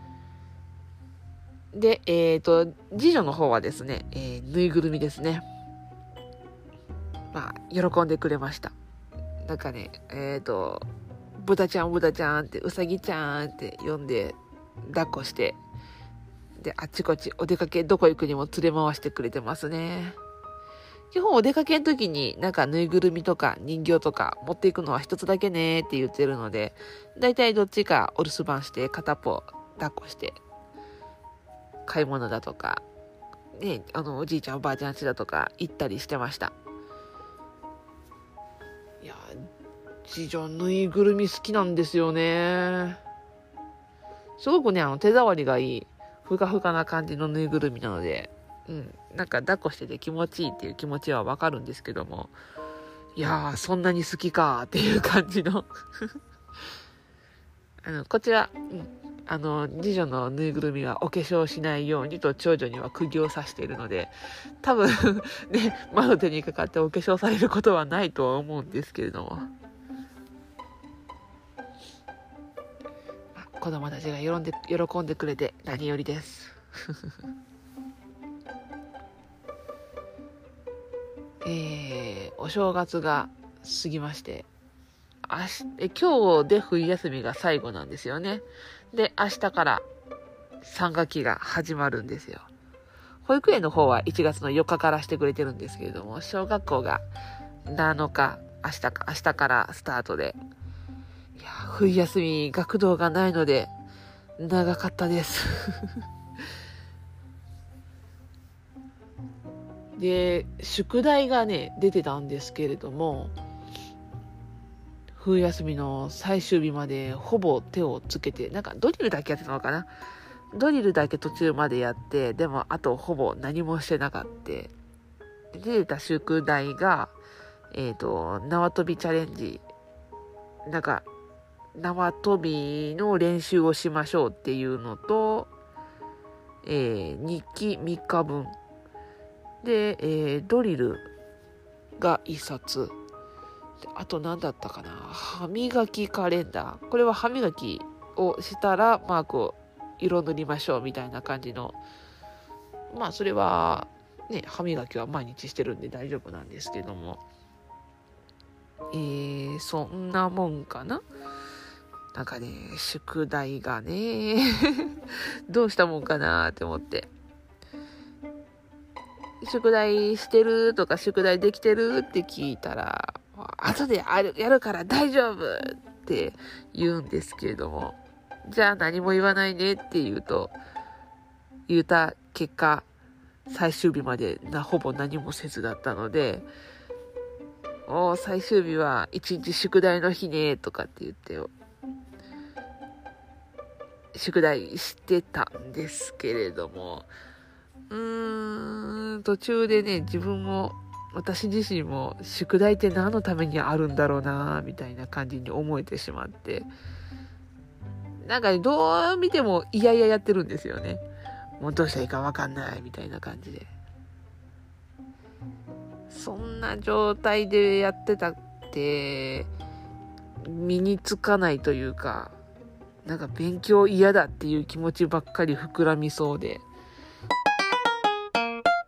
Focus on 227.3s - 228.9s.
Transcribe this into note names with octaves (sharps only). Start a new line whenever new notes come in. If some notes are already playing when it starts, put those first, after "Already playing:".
B5
G#5
G4
B4
A#4
G#4
A#3
F5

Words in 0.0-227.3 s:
で、えっ、と、次女の方はですね、えーぬいぐるみですね。まあ、喜んでくれました。なんかね、えっ、と、豚ちゃん、豚ちゃんって、うさぎちゃんって呼んで、抱っこして、で、あっちこっちお出かけどこ行くにも連れ回してくれてますね。基本お出かけの時になんかぬいぐるみとか人形とか持っていくのは一つだけねって言ってるので、だいたいどっちかお留守番して片っぽ抱っこして、買い物だとか、ね、あの、おじいちゃんおばあちゃん家だとか行ったりしてました。いや、次女ぬいぐるみ好きなんですよね。すごくね、あの、手触りがいい、ふかふかな感じのぬいぐるみなので、うん、なんか抱っこしてて気持ちいいっていう気持ちはわかるんですけども、いやー、そんなに好きかーっていう感じのあの、こちら、うん、あの、次女のぬいぐるみはお化粧しないようにと長女には釘を刺しているので、多分ね、魔の手にかかってお化粧されることはないとは思うんですけれども。子供たちが喜んで喜んでくれて何よりです。えー、お正月が過ぎまして、明日、今日で冬休みが最後なんですよね。で、明日から 3学期が始まるんですよ。保育園の方は1月の4日からしてくれてるんですけれども、小学校が 7日、明日か、明日からスタートで。いや、冬休み、学童がないので、長かったですで、宿題がね、出てたんですけれども、冬休みの最終日までほぼ手をつけて、なんかドリルだけやってたのかな？ドリルだけ途中までやって、でもあとほぼ何もしてなかった。で出た宿題が、えっ、ー、と、縄跳びチャレンジ。なんか、縄跳びの練習をしましょうっていうのと、えー、日記3日分。で、えー、ドリル が1冊。あと何だったかな？歯磨きカレンダー。これは歯磨きをしたらマークを色塗りましょうみたいな感じの。まあそれはね、歯磨きは毎日してるんで大丈夫なんですけども。えー、そんなもんかな？なんかね、宿題がね、どうしたもんかなって思って。宿題してるとか宿題できてるって聞いたら、後でやるやるから大丈夫って言うんですけれども、じゃあ何も言わないねって言うと、言うた結果、最終日までな、ほぼ何もせずだったので、お最終日は一日宿題の日ね、とかって言ってよ。宿題してたんですけれども、うーん、途中でね、自分も私自身も宿題って何のためにあるんだろうなみたいな感じに思えてしまって、なんかどう見ても嫌々ややってるんですよね。もうどうしたらいいかわかんないみたいな感じで。そんな状態でやってたって、身につかないというか、なんか勉強嫌だっていう気持ちばっかり膨らみそうで。